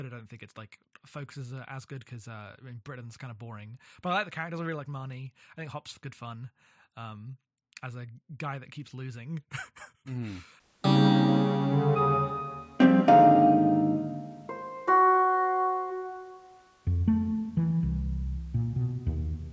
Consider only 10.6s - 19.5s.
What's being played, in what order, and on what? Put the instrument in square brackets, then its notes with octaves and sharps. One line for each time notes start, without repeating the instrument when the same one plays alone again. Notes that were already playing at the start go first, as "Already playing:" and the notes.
[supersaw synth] C#3 [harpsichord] G3 [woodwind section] A#3 C4 D#4
[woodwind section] D3
D#2 G#4 D#6
[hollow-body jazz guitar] F3 G3 C4
D#2 G#2 D3 D#4 F5
[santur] C5
F#4 C6
[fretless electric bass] F2
A3
E3
C2
A#2
B2
D#2